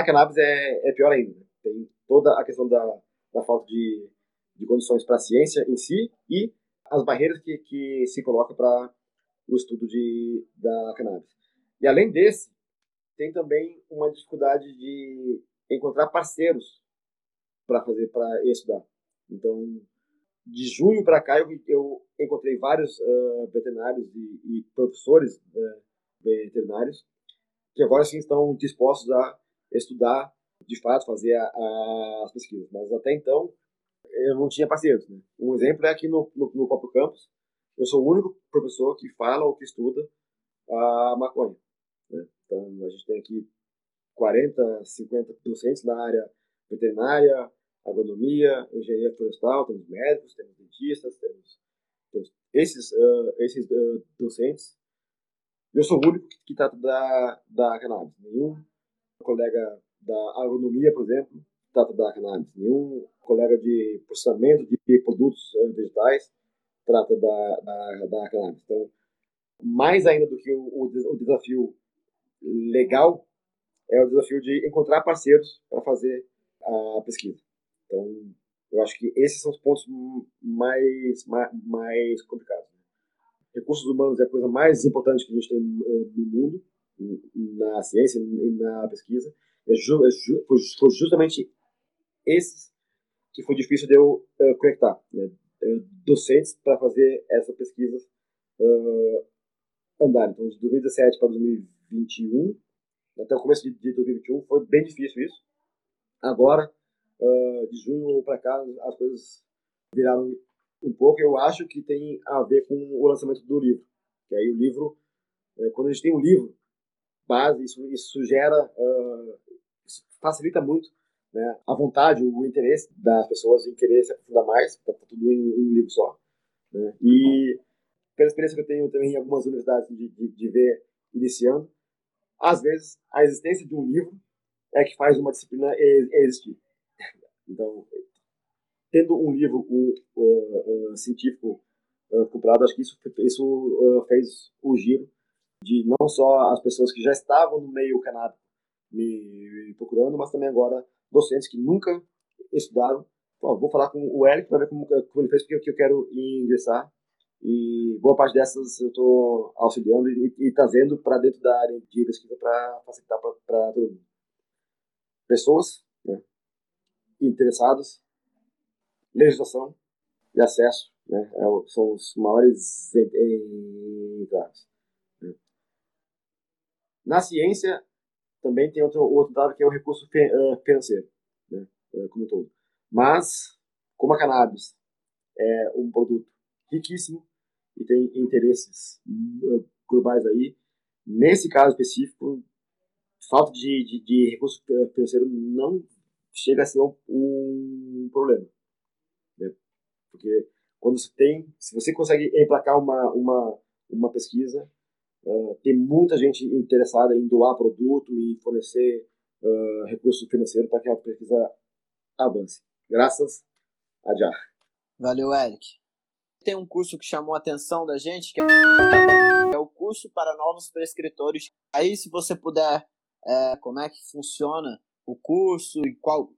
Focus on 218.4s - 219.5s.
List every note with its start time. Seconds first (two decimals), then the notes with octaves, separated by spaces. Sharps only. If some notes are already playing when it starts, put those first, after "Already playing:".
Already playing: D#4
218.49 A6
218.63 F#6
218.78 F#4 G6
218.93 F#4 A#6
219.08 F#4 A#6
219.20 A6
219.30 G6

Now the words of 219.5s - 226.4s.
é o curso para novos prescritores. Aí, se você puder, é, como é que funciona o curso e qual